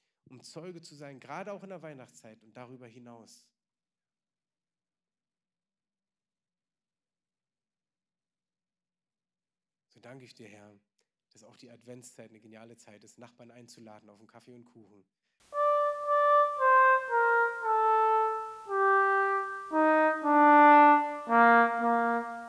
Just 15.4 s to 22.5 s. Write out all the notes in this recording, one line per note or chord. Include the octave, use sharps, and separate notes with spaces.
D5
D5
C5
A#4
A4
G4
D#4
D4
A#3
A#3